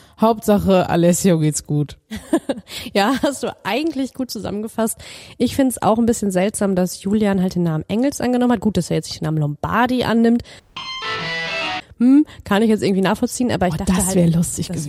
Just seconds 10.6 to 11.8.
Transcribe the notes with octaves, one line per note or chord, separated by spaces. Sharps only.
C6
A4 B4
E3 B4
G3 E5
D#4 F#4